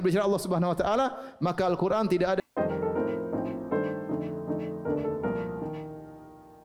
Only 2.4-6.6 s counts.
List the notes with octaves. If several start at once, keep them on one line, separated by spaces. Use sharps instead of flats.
F1 F2 D#3 G3 C5 D#5
A#4
A4
A2 F3 C4 D#4 A#4
A#1 A2 F3 C4 D#4
G2 D#3 A3 D4 A4 C5
F2 D3 A3 D#4
F2 D3 A3 D#4
F1 D#2 D3 A3 D4 A#4
A4
C2 A#2 F3 A#4
D#3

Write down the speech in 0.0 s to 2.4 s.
berbicara Allah Subhanahu Wa Taala maka Al-Quran tidak